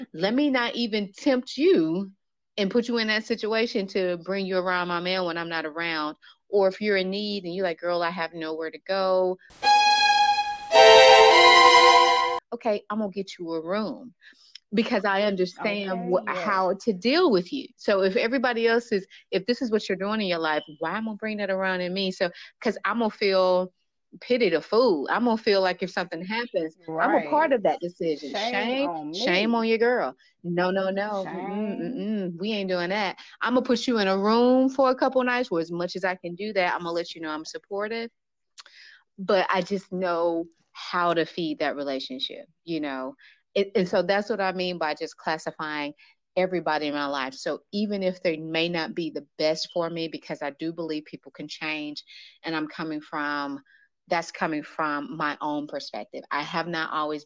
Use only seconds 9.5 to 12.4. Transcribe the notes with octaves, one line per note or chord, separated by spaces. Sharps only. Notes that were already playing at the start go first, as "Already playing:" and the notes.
G#5
A4 C5 E5 G5 A#5
F4 B4 G5 B5 C6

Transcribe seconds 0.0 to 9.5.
let me not even tempt you and put you in that situation to bring you around my man when I'm not around or if you're in need and you're like, girl, I have nowhere to go,